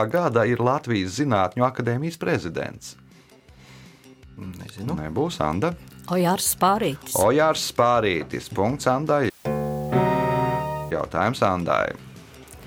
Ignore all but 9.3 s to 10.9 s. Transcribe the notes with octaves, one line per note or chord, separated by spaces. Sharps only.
D2
C3 F#3 D#5 A#5